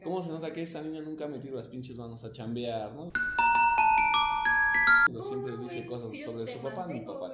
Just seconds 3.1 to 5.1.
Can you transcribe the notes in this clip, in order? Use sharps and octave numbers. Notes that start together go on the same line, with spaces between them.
F#6
A#5
A#5
A5
D7
D6
G#6
B6
F6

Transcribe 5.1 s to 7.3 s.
Digo, ¿Cómo siempre no, dice cosas Si sobre te su papá, mi papá güey.